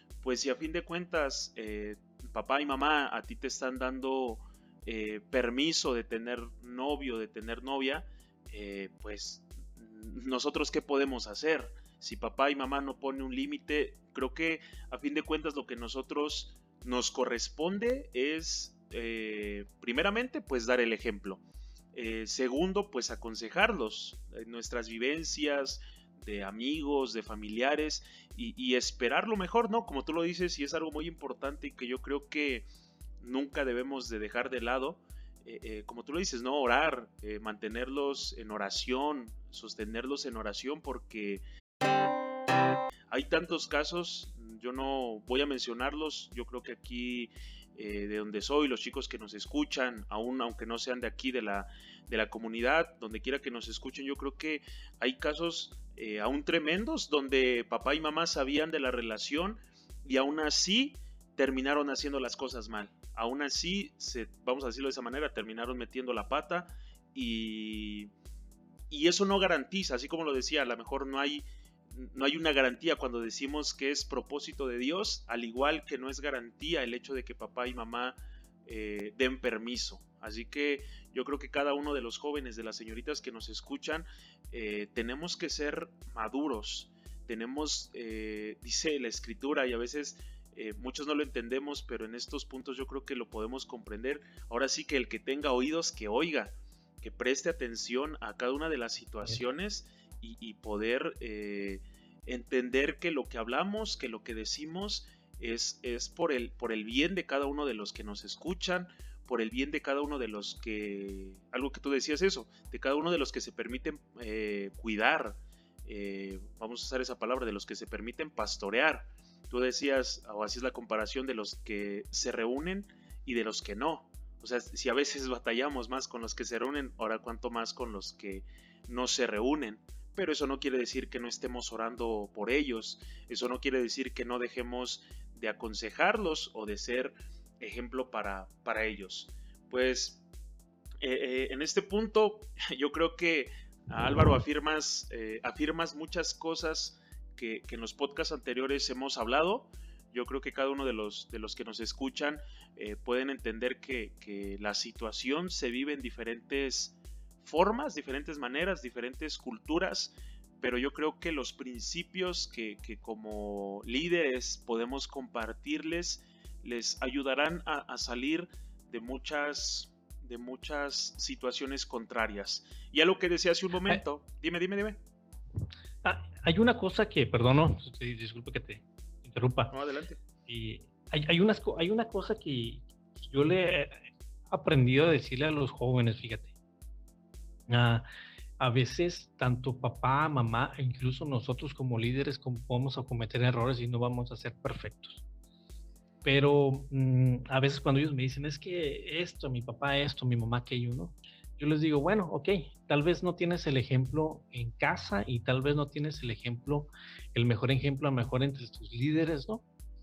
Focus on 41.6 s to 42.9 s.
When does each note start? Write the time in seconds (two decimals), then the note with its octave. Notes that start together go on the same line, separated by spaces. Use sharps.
41.81 D3 G3 C4
42.48 C3 E3 G3 C4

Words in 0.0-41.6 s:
pues si a fin de cuentas eh, papá y mamá a ti te están dando eh, permiso de tener novio, de tener novia, eh, pues nosotros qué podemos hacer. Si papá y mamá no ponen un límite, creo que a fin de cuentas lo que nosotros nos corresponde es, primeramente, pues dar el ejemplo. segundo, pues aconsejarlos, nuestras vivencias, de amigos, de familiares y, esperar lo mejor, ¿no? Como tú lo dices, y es algo muy importante y que yo creo que nunca debemos de dejar de lado. Eh, eh, como tú lo dices, ¿no? Orar, eh, mantenerlos en oración, sostenerlos en oración, porque